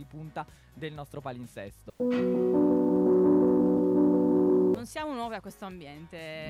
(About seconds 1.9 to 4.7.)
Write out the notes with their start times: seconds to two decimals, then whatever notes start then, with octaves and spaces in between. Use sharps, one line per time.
2.00 B3
2.17 F#3
2.34 F#3
2.53 D4
2.70 B3
2.88 F#3
3.06 F#3
3.23 D4
3.41 B3
3.59 F#3
3.76 F#3
3.95 D4
4.13 B3
4.31 F#3
4.48 F#3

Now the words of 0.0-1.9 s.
punta del nostro palinsesto.